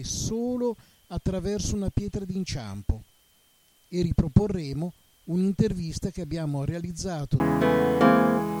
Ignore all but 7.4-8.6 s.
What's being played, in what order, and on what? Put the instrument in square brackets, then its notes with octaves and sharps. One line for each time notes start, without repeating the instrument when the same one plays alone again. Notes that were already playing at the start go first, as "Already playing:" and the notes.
Already playing: [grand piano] E2 C#3 E3 G#3
[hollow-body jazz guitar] A3 B3
[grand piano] E3 G#3 [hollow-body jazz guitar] A#3 C4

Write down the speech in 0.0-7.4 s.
solo attraverso una pietra d'inciampo e riproporremo un'intervista che abbiamo realizzato